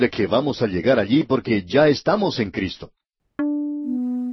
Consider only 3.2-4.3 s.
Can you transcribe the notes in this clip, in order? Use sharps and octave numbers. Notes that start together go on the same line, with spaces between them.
D4
B3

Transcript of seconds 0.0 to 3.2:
de que vamos a llegar allí porque ya estamos en Cristo.